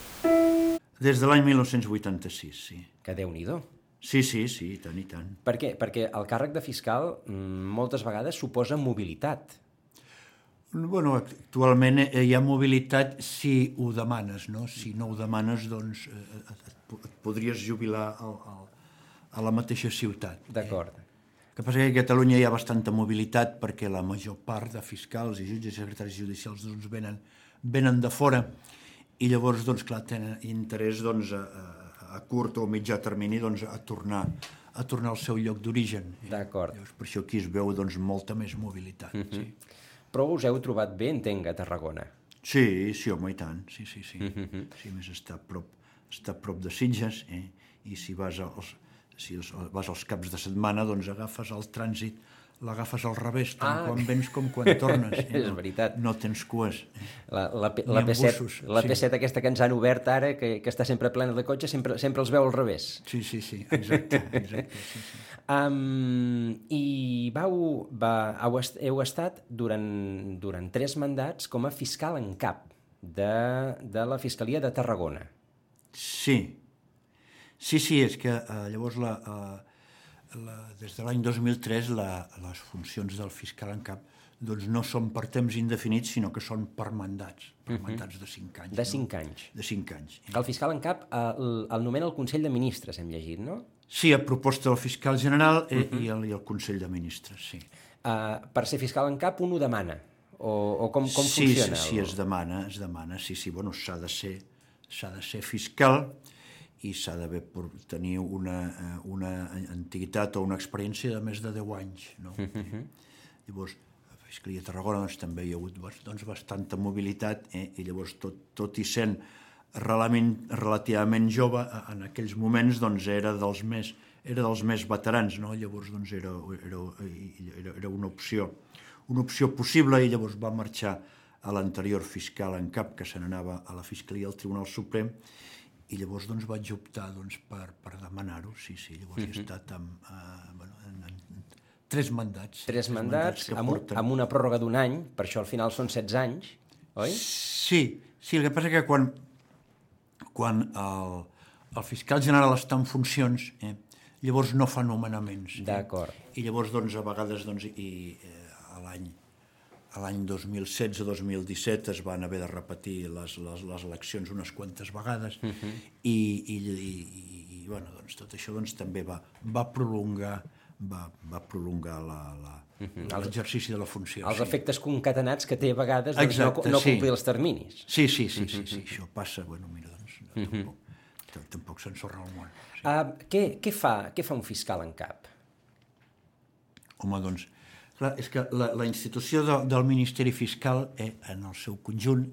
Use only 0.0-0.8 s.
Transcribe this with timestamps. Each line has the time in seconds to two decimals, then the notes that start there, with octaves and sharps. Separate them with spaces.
0.24 E4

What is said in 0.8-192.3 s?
Des de l'any 1986, sí. Que déu-n'hi-do. Sí, sí, sí, i tant, i tant. Per què? Perquè el càrrec de fiscal mm, moltes vegades suposa mobilitat. Bueno, actualment eh, hi ha mobilitat si ho demanes, no? Si no ho demanes, doncs eh, et, podries jubilar al, al, a la mateixa ciutat. D'acord. Eh? Que passa que a Catalunya hi ha bastanta mobilitat perquè la major part de fiscals i jutges i secretaris judicials doncs, venen, venen de fora i llavors, doncs, clar, tenen interès doncs, a, a a curt o mitjà termini doncs, a, tornar, a tornar al seu lloc d'origen. D'acord. Per això aquí es veu doncs, molta més mobilitat. Mhm. -huh. sí. Però us heu trobat bé, entenc, a Tarragona. Sí, sí, home, i tant. Sí, sí, sí. Mhm. -huh. Sí, més està a prop, està a prop de Sitges, eh? i si vas als, si vas als caps de setmana, doncs agafes el trànsit l'agafes al revés, tant Ah. quan vens com quan tornes. Eh? És veritat. No tens cues. La, la, la, amb P7, bussos, la sí. P7 aquesta que ens han obert ara, que, que està sempre plena de cotxes, sempre, sempre els veu al revés. Sí, sí, sí, exacte. exacte sí, sí. Um, I vau, va, heu estat durant, durant tres mandats com a fiscal en cap de, de la Fiscalia de Tarragona. Sí, sí, sí, és que eh, llavors la, eh, la, des de l'any 2003 la, les funcions del fiscal en cap doncs no són per temps indefinits, sinó que són per mandats, per mandats de 5 anys. De no? cinc anys. De 5 anys. El fiscal en cap eh, el, el nomena el Consell de Ministres, hem llegit, no? Sí, a proposta del fiscal general eh, i, el, i el Consell de Ministres, sí. Uh, per ser fiscal en cap un ho demana? O, o com, com sí, funciona? Sí, sí, el- es demana, es demana, sí, sí, bueno, s'ha de ser, s'ha de ser fiscal i s'ha d'haver tenir una, eh, una antiguitat o una experiència de més de 10 anys, no? Llavors, a Fiscalia de Tarragona doncs, també hi ha hagut doncs, bastanta mobilitat eh? i llavors tot, tot i sent relativament, relativament jove, a- en aquells moments doncs, era dels més era dels més veterans, no? llavors doncs, era, era, era, era una opció una opció possible i llavors va marxar a l'anterior fiscal en cap que se n'anava a la Fiscalia del Tribunal Suprem i llavors doncs, vaig optar doncs, per, per demanar-ho, sí, sí, llavors he estat amb, eh, bueno, en, en, tres mandats. Tres mandats, que amb, porten. amb una pròrroga d'un any, per això al final són 16 anys, oi? Sí, sí, el que passa que quan, quan el, el fiscal general està en funcions, eh, llavors no fa nomenaments. Eh? D'acord. I llavors, doncs, a vegades, doncs, i, eh, a l'any l'any 2016-2017 es van haver de repetir les, les, les eleccions unes quantes vegades uh -huh. i, i, i, i, i bueno, doncs, tot això doncs, també va, va prolongar va, va prolongar l'exercici de la funció. Els sí. efectes concatenats que té a vegades doncs, Exacte, no, no sí. complir els terminis. Sí, sí, sí, sí, sí, això passa, bueno, mira, doncs, tampoc, t- tampoc s'ensorra el món. Sí. Uh, què, què, fa, què fa un fiscal en cap? Home, doncs, clar, és que la, la institució de, del Ministeri Fiscal, eh, en el seu conjunt,